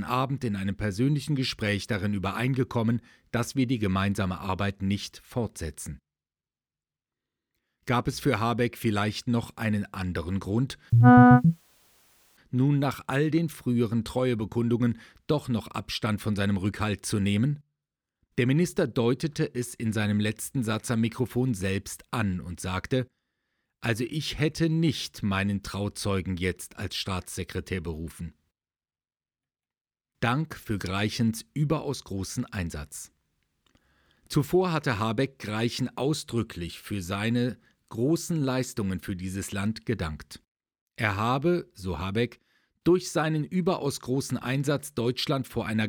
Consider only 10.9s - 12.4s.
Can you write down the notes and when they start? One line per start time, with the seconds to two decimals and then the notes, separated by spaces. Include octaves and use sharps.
10.92 A#2
11.03 B2 B3
11.17 B2
11.31 C3
11.44 E3